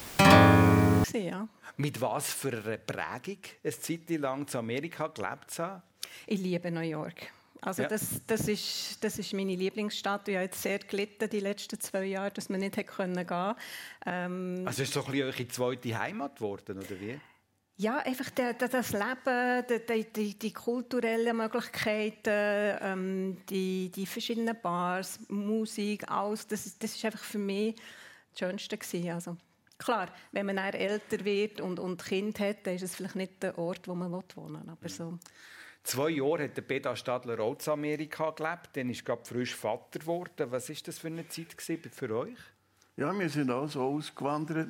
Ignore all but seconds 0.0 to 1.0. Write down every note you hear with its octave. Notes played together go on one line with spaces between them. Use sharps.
G3
F2
G#2